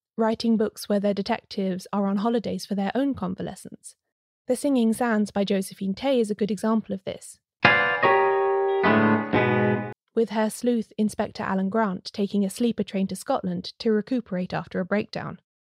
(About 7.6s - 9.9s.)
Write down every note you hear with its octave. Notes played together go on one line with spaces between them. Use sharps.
B4 C5 D5 F5 F#5 G#5
G4 A#4 C#5 D#5
A2 D3 G#3 A3 B3
G#2 B2 G#3 B3